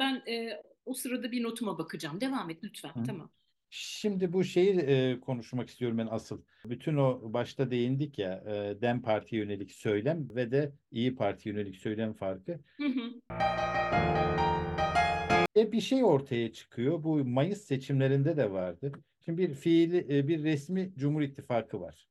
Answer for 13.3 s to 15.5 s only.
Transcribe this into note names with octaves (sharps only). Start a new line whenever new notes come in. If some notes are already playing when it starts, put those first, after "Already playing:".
Already playing: A#1 A#2 F3
D#5 G5
D#5 G5
D#5 G5
F1 D#2 D3 F3 F5 G#5
D#5 G5
G5 A#5
D#5 G5
F5 G#5
D3 F3 F5 G#5